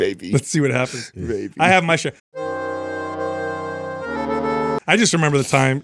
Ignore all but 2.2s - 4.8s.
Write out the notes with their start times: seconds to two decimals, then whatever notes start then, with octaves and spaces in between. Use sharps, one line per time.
2.35 D#3 C5
2.41 F#2
3.18 C5
4.01 D#2 C#3 A#4
4.14 A4
4.29 A4
4.43 A4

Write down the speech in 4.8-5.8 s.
I just remember the time.